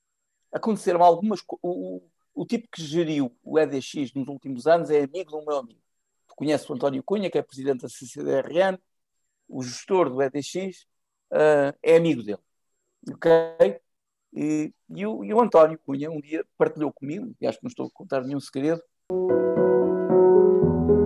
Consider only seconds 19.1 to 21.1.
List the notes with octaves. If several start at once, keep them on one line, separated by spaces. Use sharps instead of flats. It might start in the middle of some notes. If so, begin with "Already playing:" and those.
Already playing: F#3
E4 B4
F#3 B4
E4
F#3
G#3
E2
G#3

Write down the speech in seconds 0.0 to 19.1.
aconteceram algumas. O, o, tipo que geriu o EDX nos últimos anos é amigo do meu amigo. Tu conheces o António Cunha, que é presidente da CCDRN, o gestor do EDX uh, é amigo dele. Ok? E, e, o, e, o, António Cunha um dia partilhou comigo, e acho que não estou a contar nenhum segredo,